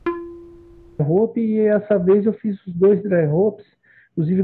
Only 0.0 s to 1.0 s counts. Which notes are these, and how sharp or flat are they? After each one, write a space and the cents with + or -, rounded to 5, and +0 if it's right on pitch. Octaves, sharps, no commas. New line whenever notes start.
F4 -35